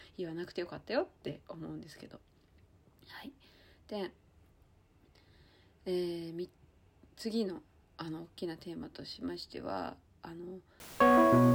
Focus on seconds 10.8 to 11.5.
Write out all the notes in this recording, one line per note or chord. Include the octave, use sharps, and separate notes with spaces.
B3 C#5
E4
B2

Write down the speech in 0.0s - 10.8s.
言わなくてよかったよって思うんですけど。はい。で、えー、次のあの大きなテーマとしましてはあの